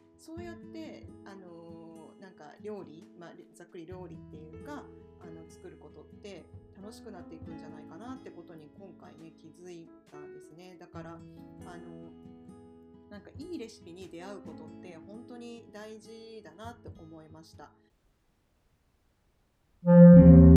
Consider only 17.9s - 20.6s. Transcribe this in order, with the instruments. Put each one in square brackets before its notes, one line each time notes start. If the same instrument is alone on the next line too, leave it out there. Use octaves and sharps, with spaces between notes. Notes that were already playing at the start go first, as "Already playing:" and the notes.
[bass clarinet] F3
[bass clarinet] D#2 [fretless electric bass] E3 C4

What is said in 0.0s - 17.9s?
そうやってあのなんか料理、まあ、ざっくり料理っていうかあの作ることって楽しくなっていくんじゃないかなってことに今回ね気づいたんですねだからあのなんかいいレシピに出会うことって本当に大事だなって思いました。